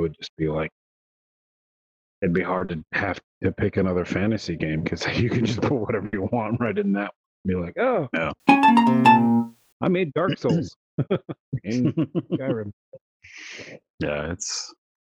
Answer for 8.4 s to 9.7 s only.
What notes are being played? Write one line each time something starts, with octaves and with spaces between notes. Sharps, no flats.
C#4 G#5
A5
A#3
A#5
C3
A#2 A5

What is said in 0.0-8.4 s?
would just be like it'd be hard to have to pick another fantasy game because you can just put whatever you want right in that. Be like, oh, Yeah.